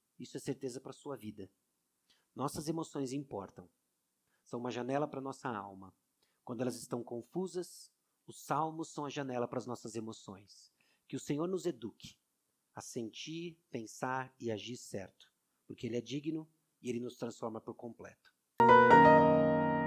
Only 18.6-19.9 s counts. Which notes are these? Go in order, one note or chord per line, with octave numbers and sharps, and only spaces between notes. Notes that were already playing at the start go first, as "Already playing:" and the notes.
Already playing: B2 A#3 A#4 A#5
B4 B5
F#2 D#3 A#3 A#4 A#5
D#5
D#5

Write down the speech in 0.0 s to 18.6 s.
isso é certeza para a sua vida. Nossas emoções importam. São uma janela para a nossa alma. Quando elas estão confusas, os salmos são a janela para as nossas emoções. Que o Senhor nos eduque a sentir, pensar e agir certo, porque Ele é digno e ele nos transforma por completo.